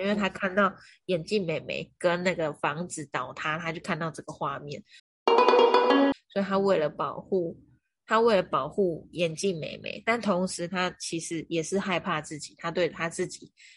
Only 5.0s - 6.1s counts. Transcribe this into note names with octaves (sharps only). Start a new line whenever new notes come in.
A#4
B4
B4
A#4
B4
C#4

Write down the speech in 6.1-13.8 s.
所以他为了保护。他为了保护眼镜妹妹，但同时他其实也是害怕自己。他对他自己